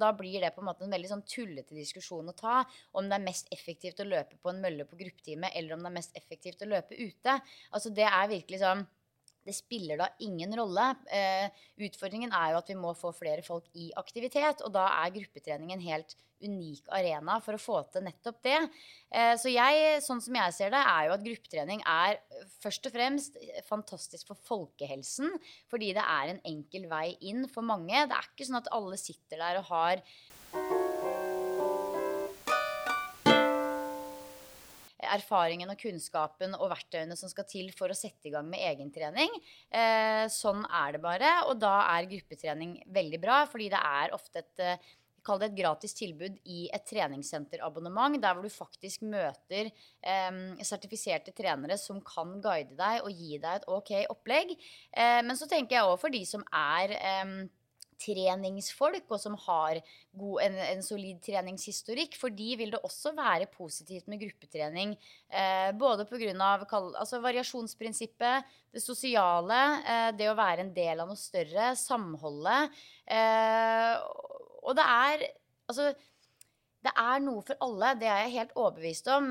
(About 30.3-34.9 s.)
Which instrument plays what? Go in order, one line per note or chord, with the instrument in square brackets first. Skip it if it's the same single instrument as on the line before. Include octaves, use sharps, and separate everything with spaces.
[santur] D#4 F#4 A#5 C6
F4 F#4 A4 C#5
F#3 C5 G5
G3 D4
E4 G4 C5
[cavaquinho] D5 D#5 F#5
F#5 D6
[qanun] D4 C5 E5